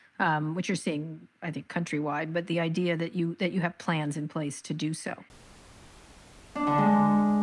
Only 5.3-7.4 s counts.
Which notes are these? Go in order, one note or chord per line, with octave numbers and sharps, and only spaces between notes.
D4
D3
G#3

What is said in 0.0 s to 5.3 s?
um, which you're seeing, I think, countrywide. But the idea that you that you have plans in place to do so.